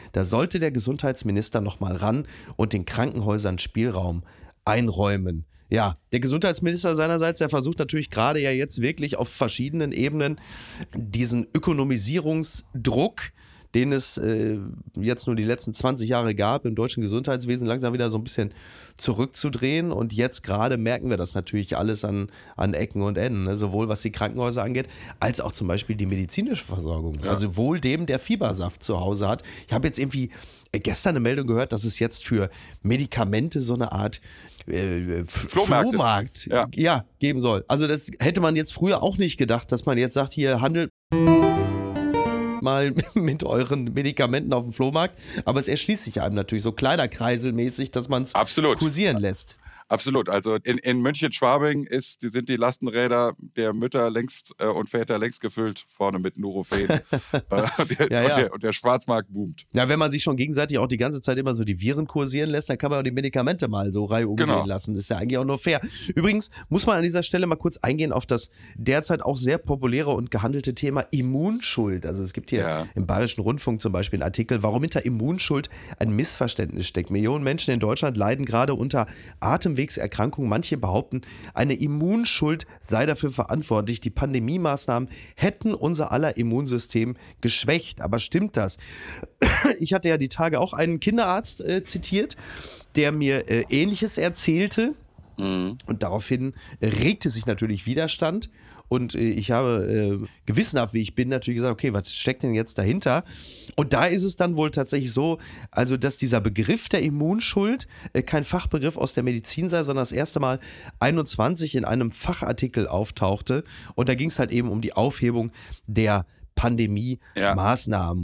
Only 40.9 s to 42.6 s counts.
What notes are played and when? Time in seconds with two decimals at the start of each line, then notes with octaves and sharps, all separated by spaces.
41.12 E3
41.27 E4
41.42 G4
41.56 G2
41.96 D4
42.14 A#4
42.26 A#3